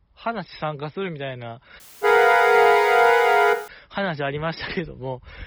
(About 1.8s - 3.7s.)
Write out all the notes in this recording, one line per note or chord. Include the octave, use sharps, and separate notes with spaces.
G#4 A#4 B4 F5 F#5